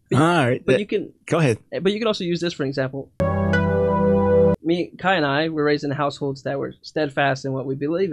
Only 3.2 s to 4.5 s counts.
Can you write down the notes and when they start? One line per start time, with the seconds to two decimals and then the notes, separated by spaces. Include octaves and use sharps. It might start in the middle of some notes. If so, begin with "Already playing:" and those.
Already playing: F#2 E3 G3 C#5
3.53 B4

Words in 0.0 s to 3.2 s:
All right. But you can Go ahead. but you can also use this for example.